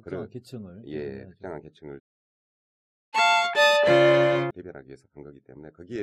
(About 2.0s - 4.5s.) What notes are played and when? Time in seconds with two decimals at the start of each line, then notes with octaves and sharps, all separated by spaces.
3.14 F5 A5 C#6
3.56 D5 A5 D#6
3.85 C#3 F4 C5